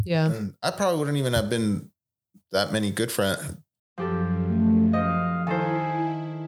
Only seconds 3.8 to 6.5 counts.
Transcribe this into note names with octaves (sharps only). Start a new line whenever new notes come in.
F#2 F3 G4 A4
A3
F3 D#5 F5
D#3 E4 A4 C5 G#5